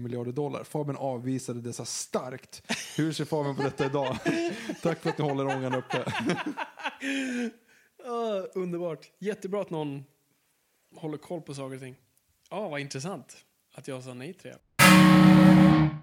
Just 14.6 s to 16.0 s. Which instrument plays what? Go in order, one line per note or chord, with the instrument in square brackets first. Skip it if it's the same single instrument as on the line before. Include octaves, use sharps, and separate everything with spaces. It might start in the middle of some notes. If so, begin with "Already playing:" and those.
[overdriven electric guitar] D2 D#3 [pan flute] F#3